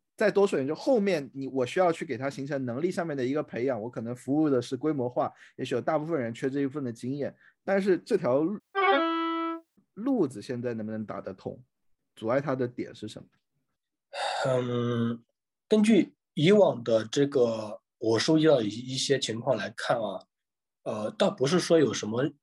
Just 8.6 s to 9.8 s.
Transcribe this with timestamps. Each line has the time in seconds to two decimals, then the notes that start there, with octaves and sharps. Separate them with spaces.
8.75 G4
8.80 F#4
8.86 G4
8.91 C#4
8.96 E4